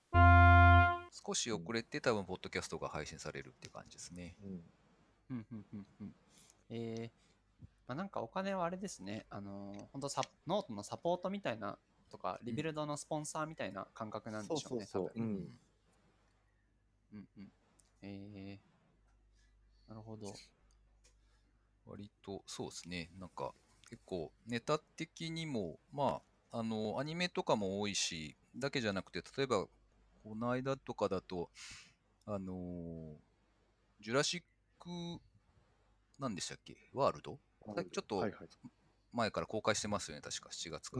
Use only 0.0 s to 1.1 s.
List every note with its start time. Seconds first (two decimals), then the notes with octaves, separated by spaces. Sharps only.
0.14 F2 F4